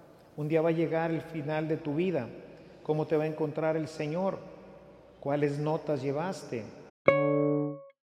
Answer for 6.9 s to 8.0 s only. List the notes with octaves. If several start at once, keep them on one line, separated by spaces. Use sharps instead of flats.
D3 C#5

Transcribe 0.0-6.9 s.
Un día va a llegar el final de tu vida. ¿Cómo te va a encontrar el Señor? ¿Cuáles notas llevaste?